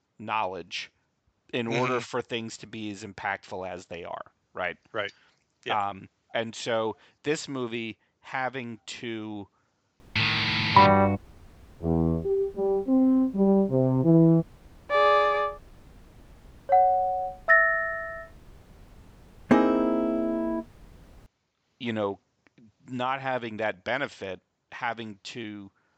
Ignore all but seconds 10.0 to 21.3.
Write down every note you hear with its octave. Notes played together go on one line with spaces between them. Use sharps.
A2 D#3
G2 G3 F#4 B5
E2
G4
G3
C4
G3
C3
E3
G#4 D5
C#5 F#5
E5 E6 A6 A#6
A#3 C4 D#4 E4 G#4